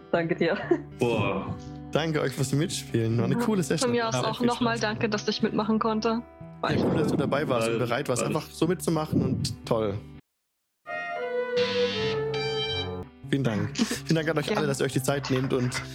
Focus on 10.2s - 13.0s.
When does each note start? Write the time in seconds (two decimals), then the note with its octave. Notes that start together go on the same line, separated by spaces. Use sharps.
10.88 D#5 F5
11.19 A#3 B4
11.58 G2
11.95 C2 C#3 A4
12.35 G5
12.71 F#2